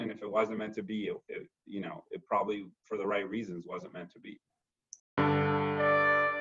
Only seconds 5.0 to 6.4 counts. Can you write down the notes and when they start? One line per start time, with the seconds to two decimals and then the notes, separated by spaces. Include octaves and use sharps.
5.17 G2 D3 D4
5.79 D5